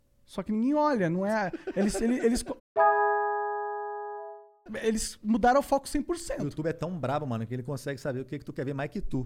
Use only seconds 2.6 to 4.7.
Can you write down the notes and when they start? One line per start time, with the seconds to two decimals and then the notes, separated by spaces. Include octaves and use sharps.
2.76 G#4 E5 G#5 B5 D#6 G#6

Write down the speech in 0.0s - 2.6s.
Só que ninguém olha, não é. Eles, eles, eles,